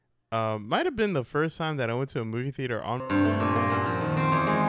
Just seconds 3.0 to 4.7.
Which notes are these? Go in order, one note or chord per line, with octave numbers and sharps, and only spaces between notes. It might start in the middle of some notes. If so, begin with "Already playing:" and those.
Already playing: C3
G2
A3
A#2
A#3
F#2
F3
D#3
C4
E2
G#3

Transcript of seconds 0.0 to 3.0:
Um, might have been the first time that I went to a movie theater on